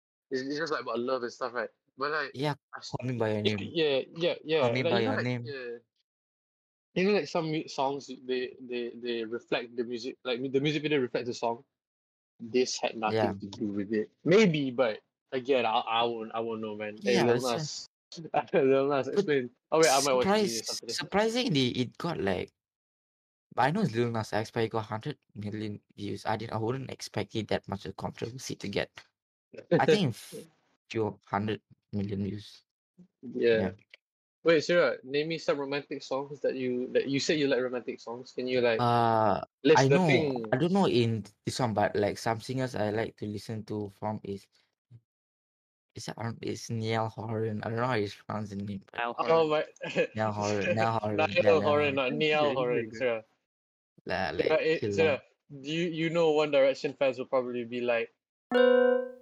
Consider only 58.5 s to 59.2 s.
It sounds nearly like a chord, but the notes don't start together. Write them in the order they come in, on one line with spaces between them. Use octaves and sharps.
B3 B4 C5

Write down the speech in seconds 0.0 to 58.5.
It's, it's just like about love and stuff, right? But like, Yeah, I s- call me by your yeah, name. yeah, yeah, yeah. Call me like, by you know, your like, name. Yeah. You know, like some songs, they they they reflect the music. Like the music video reflects the song. This had nothing Yeah. to do with it. Maybe, but again, I, I won't I won't know, man. Yeah, Lil that's Nas, Lil Nas, explain. Oh wait, I might watch Surprise, after this. surprisingly, it got like. I know it's Lil Nas X, but it got 100 million views. I didn't. I wouldn't expect it that much of a controversy to get. I think few hundred million views. Yeah. Yeah. Wait, Surya, name me some romantic songs that you that you say you like romantic songs. Can you like Uh, list I know. thing? I don't know in this one, but like some singers I like to listen to from is. Is that um, it's Niall Horan? I don't know how you pronounce the name. but Niall Oh Horan. my Niall Horan. Niall Horan. Niall yeah, Niall Horan, not Niall Yeah, Horan, he's Surya. La- like, Surya, eh, killer. Surya, do you you know One Direction fans will probably be like,